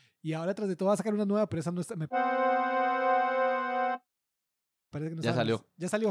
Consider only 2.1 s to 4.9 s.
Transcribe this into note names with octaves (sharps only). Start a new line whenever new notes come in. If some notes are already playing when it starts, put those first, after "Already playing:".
B3 C4 C5 F#5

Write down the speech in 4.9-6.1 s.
parece que no Ya salió. Ya salió.